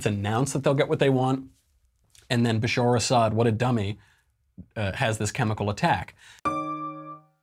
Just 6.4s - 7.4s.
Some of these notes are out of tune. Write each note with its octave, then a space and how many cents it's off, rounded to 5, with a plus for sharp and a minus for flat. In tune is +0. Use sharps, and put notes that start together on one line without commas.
D#3 -25 C#5 -5 D6 -5